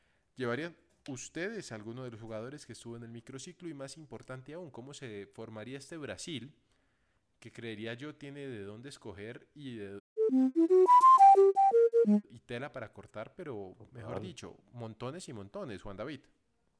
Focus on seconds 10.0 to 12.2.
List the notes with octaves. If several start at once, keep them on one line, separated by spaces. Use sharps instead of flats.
A4
C4
E4
F#4
B5
C6
G5
G4
G5
A#4
A#4
G#3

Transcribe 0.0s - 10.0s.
¿Llevarían ustedes alguno de los jugadores que estuvo en el microciclo? Y más importante aún, ¿cómo se formaría este Brasil? Que creería yo tiene de dónde escoger y,